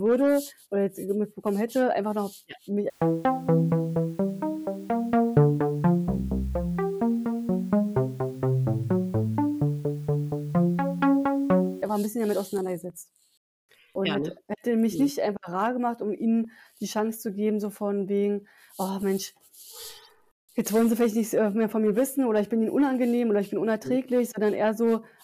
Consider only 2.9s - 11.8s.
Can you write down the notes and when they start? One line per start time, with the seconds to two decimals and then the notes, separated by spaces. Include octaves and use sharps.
3.01 E3
3.25 C4
3.49 E3
3.72 E3
3.96 E3
4.19 G3
4.42 D#4
4.67 G3
4.90 A#3
5.13 A#3
5.37 D3
5.61 D3
5.84 F3
6.08 C2
6.31 C2
6.55 F3
6.78 G4
7.01 A#3
7.26 A#3
7.49 F#3
7.73 G#3
7.96 C3
8.20 C3
8.43 C3
8.67 A2
8.90 F#3
9.14 A2
9.38 D4
9.61 D3
9.85 D3
10.08 D3
10.32 D3
10.55 F3
10.79 C#4
11.02 C#4
11.25 C#4
11.50 F#3